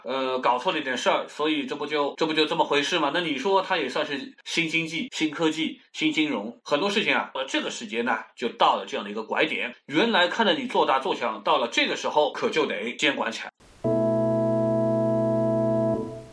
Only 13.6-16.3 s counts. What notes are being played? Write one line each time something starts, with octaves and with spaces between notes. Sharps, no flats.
B2 A3 E4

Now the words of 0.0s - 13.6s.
呃，搞错了点事儿，所以这不就这不就这么回事吗？那你说它也算是新经济、新科技、新金融，很多事情啊，呃，这个时间呢，就到了这样的一个拐点。原来看着你做大做强，到了这个时候，可就得监管起来。